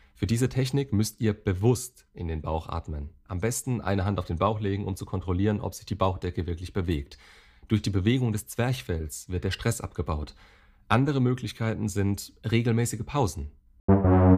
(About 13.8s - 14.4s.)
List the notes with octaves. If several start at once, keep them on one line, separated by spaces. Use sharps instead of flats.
G2
F#2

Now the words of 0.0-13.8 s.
Für diese Technik müsst ihr bewusst in den Bauch atmen. Am besten eine Hand auf den Bauch legen, um zu kontrollieren, ob sich die Bauchdecke wirklich bewegt. Durch die Bewegung des Zwerchfells wird der Stress abgebaut. Andere Möglichkeiten sind regelmäßige Pausen.